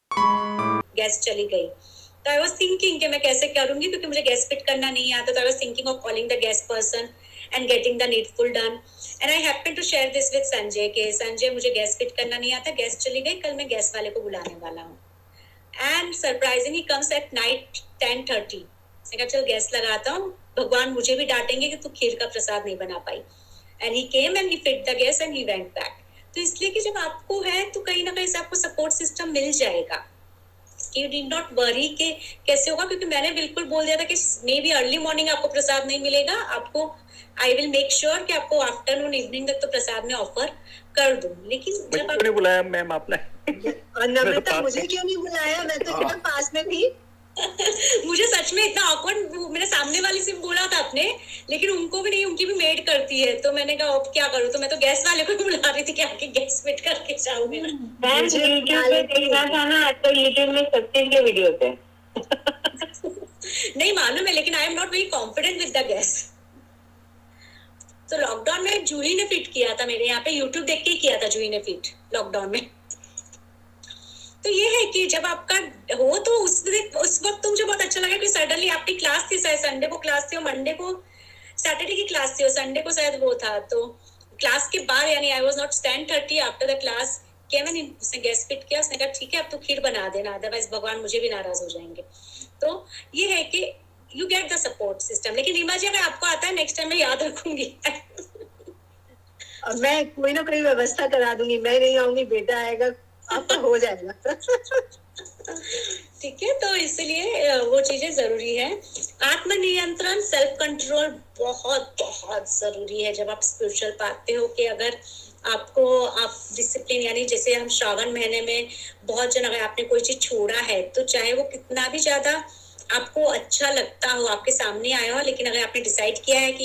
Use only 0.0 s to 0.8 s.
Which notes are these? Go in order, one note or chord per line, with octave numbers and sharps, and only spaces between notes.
C#6
G#3 B5
A2 D6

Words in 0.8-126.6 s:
गैस चली गई। तो आई वॉज़ थिंकिंग कि मैं कैसे करूँगी, क्योंकि मुझे गैस फिट करना नहीं आता तो I was thinking of calling the gas person and getting the needful done and I happen to share this with Sanjay के संजय मुझे गैस फिट करना नहीं आता गैस चली गई, कल मैं गैस वाले को बुलाने वाला हूँ। And surprising he comes at night ten thirty चल गैस लगाता हूँ, भगवान मुझे भी डांटेंगे कि तू खीर का प्रसाद नहीं बना पाई। And he came and he fit the gas and he went back तो इसलिए कि जब आपको है तो कहीं ना कहीं से आपको सपोर्ट सिस्टम मिल जाएगा। यू डिड नॉट वरी के कैसे होगा, क्योंकि मैंने बिल्कुल बोल दिया था कि मे बी अर्ली मॉर्निंग आपको प्रसाद नहीं मिलेगा, आपको आई विल मेक श्योर कि आपको आफ्टरनून इवनिंग तक तो प्रसाद में ऑफ़र कर दूँ। लेकिन जब क्यों आप नहीं बुलाया? मैम आपने और तो नम्रता मुझे क्यों नहीं बुलाया? मैं तो एकदम पास में थी। मुझे सच में इतना ऑकवर्ड मेरे सामने वाली से बोला था आपने लेकिन उनको भी नहीं उनकी भी मेड करती है। तो मैंने कहा अब क्या करूँ? तो मैं तो गैस वाले को ही बुला रही थी कि आके गैस फिट करके जाऊँ। मेरा मैम मुझे यूट्यूब पे थे। देखना था ना आजकल यूट्यूब में सचिन के वीडियो थे नहीं मालूम है लेकिन I am not very confident with the gas तो लॉकडाउन में जूही ने फिट किया था मेरे यहाँ पे यूट्यूब देख के किया था जूही ने फिट लॉकडाउन में। तो ये है कि जब आपका हो तो उस उस वक्त तो मुझे बहुत अच्छा लगा कि सडनली आपकी क्लास थी शायद संडे को क्लास थी और मंडे को सैटरडे की क्लास थी और संडे को शायद वो था। तो क्लास के बाद यानी I was not ten thirty after the class क्या मैंने उसने गैस फिट किया? उसने कहा, ठीक है, अब तो खीर बना देना अदरवाइज़ भगवान मुझे भी नाराज़ हो जाएँगे। तो ये है कि you get the support system लेकिन रीमा जी अगर आपको आता है नेक्स्ट टाइम मैं याद रखूँगी। मैं कोई ना कोई व्यवस्था करा दूँगी। मैं नहीं आऊँगी बेटा आएगा आपका हो जाएगा। ठीक है तो इसलिए वो चीज़ें ज़रूरी है। आत्मनियंत्रण सेल्फ कंट्रोल बहुत बहुत ज़रूरी है। जब आप स्पिरिचुअल पाते हो कि अगर आपको आप डिसिप्लिन यानी जैसे हम श्रावण महीने में बहुत जन अगर आपने कोई चीज़ छोड़ा है तो चाहे वो कितना भी ज़्यादा आपको अच्छा लगता हो, आपके सामने आया हो, लेकिन अगर आपने डिसाइड किया है कि